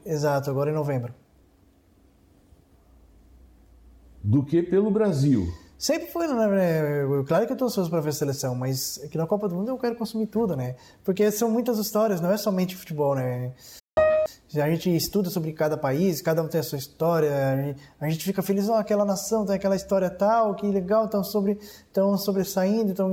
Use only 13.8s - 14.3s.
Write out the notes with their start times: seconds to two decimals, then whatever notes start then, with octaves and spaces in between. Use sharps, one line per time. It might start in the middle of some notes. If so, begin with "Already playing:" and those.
13.97 D#5